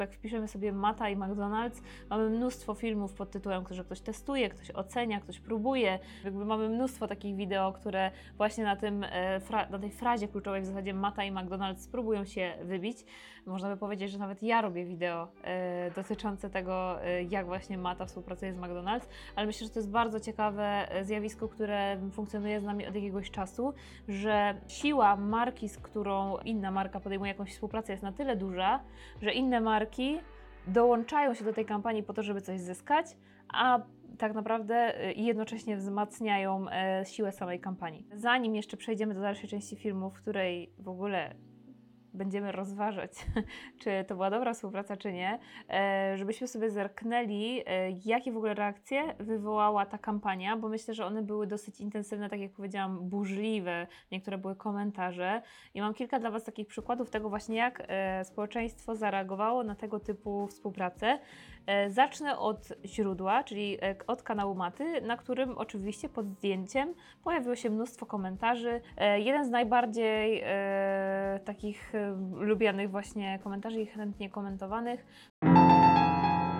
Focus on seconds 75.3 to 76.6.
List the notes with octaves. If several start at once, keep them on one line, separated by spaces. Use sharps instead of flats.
F2 C3 D#3
A5
A5
A5
G#5
G#5